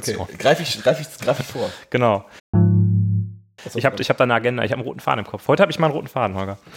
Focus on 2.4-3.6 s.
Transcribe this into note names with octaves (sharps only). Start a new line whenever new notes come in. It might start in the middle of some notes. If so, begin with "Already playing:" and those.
G#2 F3